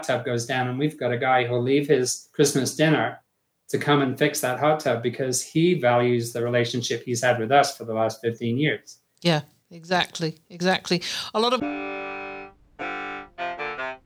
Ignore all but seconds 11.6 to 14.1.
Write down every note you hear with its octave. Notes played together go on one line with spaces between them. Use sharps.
D3 G3 D4 G4 D5 F5
D3 G3 F4 C5 F5
C3 F3
A#2 D3
C3